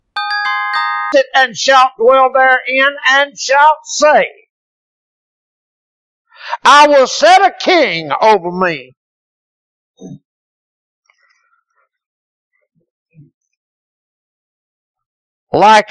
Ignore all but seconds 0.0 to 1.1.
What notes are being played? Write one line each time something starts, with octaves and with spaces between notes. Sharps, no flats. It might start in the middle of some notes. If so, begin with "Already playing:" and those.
G#5 D#6 G6
G#6
C6 D#6 G6 C7
A#5 D#6 G6 A#6